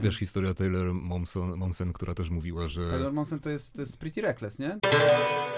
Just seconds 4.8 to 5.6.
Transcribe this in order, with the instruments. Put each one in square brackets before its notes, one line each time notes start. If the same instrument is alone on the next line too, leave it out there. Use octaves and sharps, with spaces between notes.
[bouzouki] G3
D3
D#3
B3